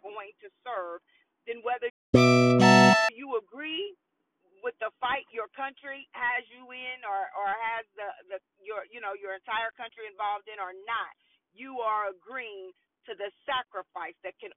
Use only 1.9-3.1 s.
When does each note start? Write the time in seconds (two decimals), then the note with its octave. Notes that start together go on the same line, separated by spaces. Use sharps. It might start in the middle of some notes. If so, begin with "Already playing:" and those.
2.14 B2 E5 D6
2.60 G3 E5 F#5 A5 A#5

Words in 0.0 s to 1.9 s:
going to serve, then whether